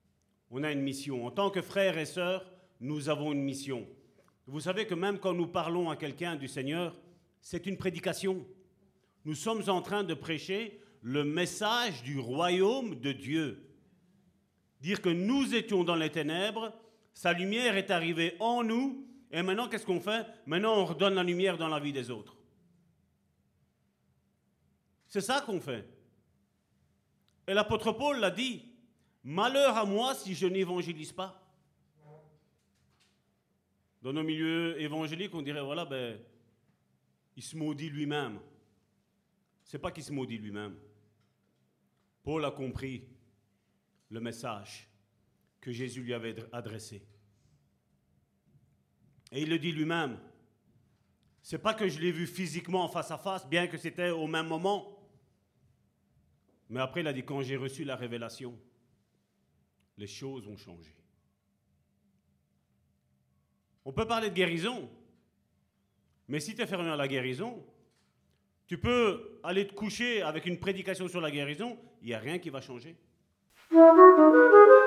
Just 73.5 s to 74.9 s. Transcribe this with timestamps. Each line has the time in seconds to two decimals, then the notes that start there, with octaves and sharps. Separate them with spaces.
73.71 E4
73.95 F#4
74.16 D#4
74.32 B4
74.51 G#4
74.67 C5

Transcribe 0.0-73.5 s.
on a une mission. En tant que frères et sœurs, nous avons une mission. Vous savez que même quand nous parlons à quelqu'un du Seigneur, c'est une prédication. Nous sommes en train de prêcher le message du royaume de Dieu. Dire que nous étions dans les ténèbres, sa lumière est arrivée en nous, et maintenant qu'est-ce qu'on fait? Maintenant on redonne la lumière dans la vie des autres. C'est ça qu'on fait. Et l'apôtre Paul l'a dit, malheur à moi si je n'évangélise pas. Dans nos milieux évangéliques, on dirait, voilà, ben, il se maudit lui-même. C'est pas qu'il se maudit lui-même. Paul a compris le message que Jésus lui avait adressé. Et il le dit lui-même. C'est pas que je l'ai vu physiquement face à face, bien que c'était au même moment. Mais après, il a dit quand j'ai reçu la révélation, les choses ont changé. On peut parler de guérison, mais si tu es fermé à la guérison, tu peux aller te coucher avec une prédication sur la guérison, il n'y a rien qui va changer.